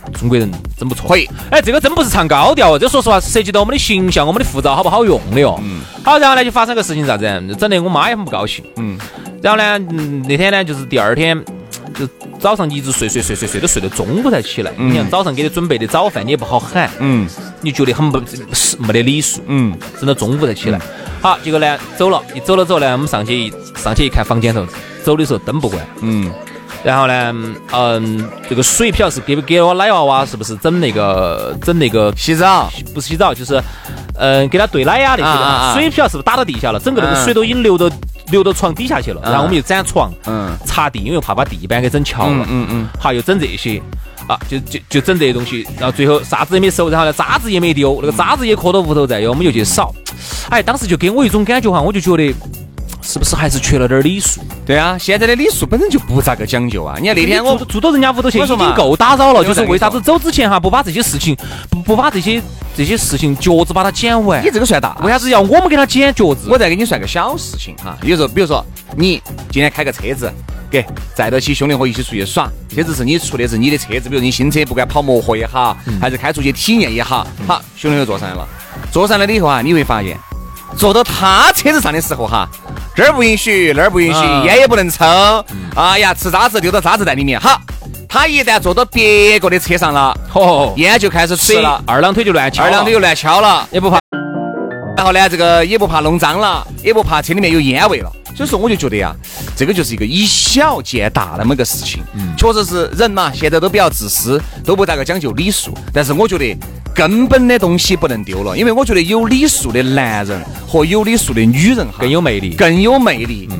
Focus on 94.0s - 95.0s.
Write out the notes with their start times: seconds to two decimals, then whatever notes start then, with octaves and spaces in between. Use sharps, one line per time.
94.12 D3 F3 F6 G6 F#7
94.34 F3 A#3 D4 F4
94.53 G3 B3 C#4 E4 F4 A#4
94.67 B2 A6
94.82 G#1 G#2